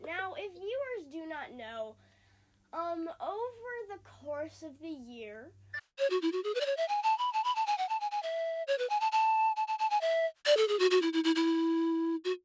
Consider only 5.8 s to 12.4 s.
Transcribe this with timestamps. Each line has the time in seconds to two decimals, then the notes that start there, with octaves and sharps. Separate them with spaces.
5.99 C#5
6.10 F#4
6.22 E4
6.32 F#4
6.44 G#4
6.55 B4
6.60 D5
6.66 C#5
6.77 E5
6.88 G#5
7.03 A5
7.18 B5
7.33 A5
7.44 B5
7.55 A5
7.66 G#5
7.78 F#5
7.89 A5
8.00 G#5
8.11 G#5
8.23 E5
8.67 C#5
8.78 B4
8.89 G#5
9.00 A5
9.12 A5
9.56 A5
9.68 A5
9.79 A5
9.90 G#5
10.01 E5
10.46 D5
10.57 A4
10.68 G#4
10.79 F#4
10.91 F#4
11.02 E4
11.13 E4
11.24 E4
11.35 E4
12.24 F#4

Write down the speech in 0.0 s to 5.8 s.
Now, if viewers do not know, um, over the course of the year,